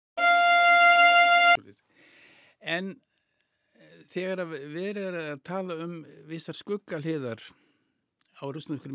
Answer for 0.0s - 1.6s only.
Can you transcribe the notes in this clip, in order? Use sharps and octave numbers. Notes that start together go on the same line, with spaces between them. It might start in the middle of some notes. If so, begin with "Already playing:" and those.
F5